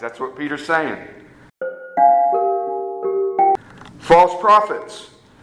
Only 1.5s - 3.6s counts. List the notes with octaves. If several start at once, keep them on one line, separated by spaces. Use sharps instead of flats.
C5
D4 F5
G4 A#4
D4
G4 A#4
F4 G5